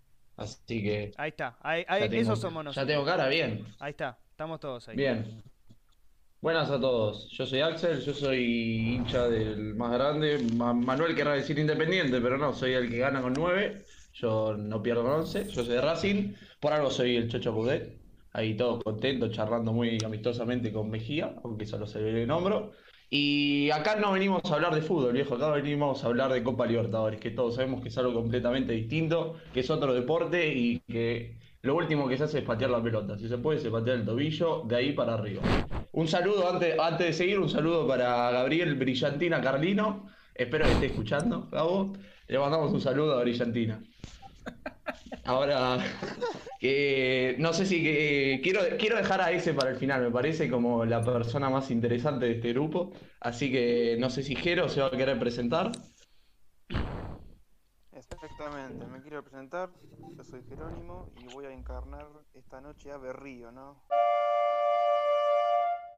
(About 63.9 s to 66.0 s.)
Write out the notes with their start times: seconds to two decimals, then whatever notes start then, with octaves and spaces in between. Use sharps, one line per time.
63.91 D5 F5